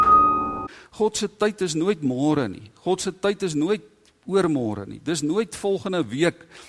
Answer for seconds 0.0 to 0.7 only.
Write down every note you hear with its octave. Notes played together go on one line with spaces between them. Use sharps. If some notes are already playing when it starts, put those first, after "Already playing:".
Already playing: D#6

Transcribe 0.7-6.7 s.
God se tyd is nooit môre nie. God se tyd is nooit oormôre nie. Dis nooit volgende week